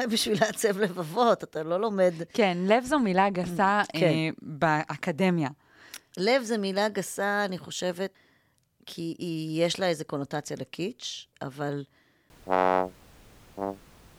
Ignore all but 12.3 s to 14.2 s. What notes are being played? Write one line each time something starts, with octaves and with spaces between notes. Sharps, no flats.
F#2
G2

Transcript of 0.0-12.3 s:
בשביל לעצב לבבות, אתה לא לומד... כן, לב זו מילה גסה כן. אה, באקדמיה. לב זו מילה גסה, אני חושבת, כי היא, יש לה איזו קונוטציה לקיץ', אבל...